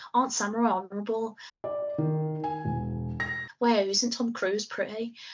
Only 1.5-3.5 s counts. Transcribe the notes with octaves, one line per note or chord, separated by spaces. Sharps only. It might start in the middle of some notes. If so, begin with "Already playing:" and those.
D5
D#3
G#5
E1
A#6